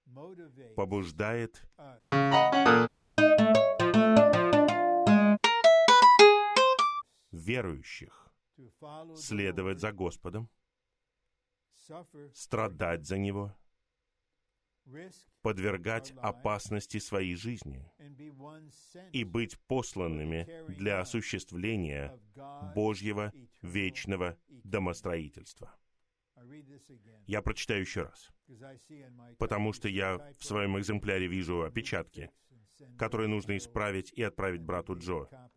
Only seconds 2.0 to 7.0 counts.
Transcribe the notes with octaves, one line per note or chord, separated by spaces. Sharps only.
C#3
D#5 F#5 A#5 B5
C#4 F#5
A#2 A#3 A4 D#6 F#6
D#4
A3
C#5
F3
A3
D4
F3
D4
F4
G#3
A#4
E5
B4
B5
G#4
C5
D6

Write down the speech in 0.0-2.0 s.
побуждает